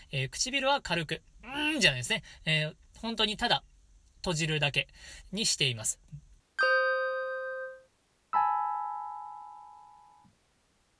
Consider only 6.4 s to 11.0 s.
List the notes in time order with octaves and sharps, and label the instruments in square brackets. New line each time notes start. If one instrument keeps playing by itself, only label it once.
[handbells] C5 D#6 G6
[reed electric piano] G#5 A5 B5 E6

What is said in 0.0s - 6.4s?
えー、唇は軽く、うんじゃないですね。え本当にただ閉じるだけにしています。